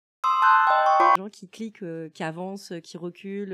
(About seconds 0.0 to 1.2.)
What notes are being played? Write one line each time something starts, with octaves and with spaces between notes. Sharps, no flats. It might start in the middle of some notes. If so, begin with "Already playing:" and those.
C6 D#6 E6
A5 C6 D#6 E6 F#6 G6
D#5 G5
C#6
F4 C#5 F5 B5 C6 D6